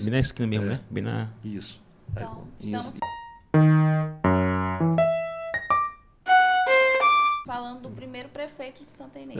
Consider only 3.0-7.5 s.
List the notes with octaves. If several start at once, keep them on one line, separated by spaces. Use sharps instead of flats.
A#5
D#3
F#2
E3
E5
A#6
D6
F#5
C5
D6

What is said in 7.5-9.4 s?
falando do primeiro prefeito de Santa Inês.